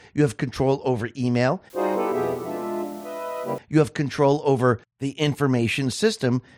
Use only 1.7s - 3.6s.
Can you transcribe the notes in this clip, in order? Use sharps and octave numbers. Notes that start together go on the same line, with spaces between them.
G3 D#4 F4 F#4 G#4 C5
B3 E4 G4 A4 B4
F2 B2 B3 G4 G#4 E5
G#3 D4 F4 E5
B4 D#5 E5
C#3 G3 A#3 E4 G4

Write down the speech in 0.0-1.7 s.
You have control over email.